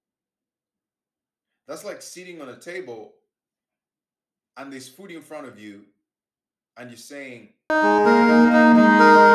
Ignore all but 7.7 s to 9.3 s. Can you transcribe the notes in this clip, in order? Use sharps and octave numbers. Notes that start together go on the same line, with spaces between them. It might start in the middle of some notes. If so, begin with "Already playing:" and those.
Already playing: D#4
G#3
A#3 A#4
D#4
A#3
D#4
G#3 D#4
A#4